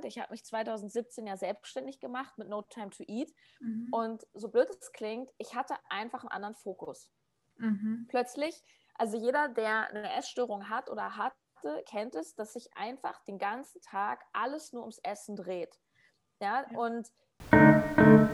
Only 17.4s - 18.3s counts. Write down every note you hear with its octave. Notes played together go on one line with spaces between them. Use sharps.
D3 A3 D#4
D3 A3 D#4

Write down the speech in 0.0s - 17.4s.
Ich habe mich 2017 ja selbstständig gemacht mit No Time to Eat. Mhm. Und so blöd es klingt, ich hatte einfach einen anderen Fokus. Mhm. Plötzlich, also jeder, der eine Essstörung hat oder hatte, kennt es, dass sich einfach den ganzen Tag alles nur ums Essen dreht. Ja? ja? Und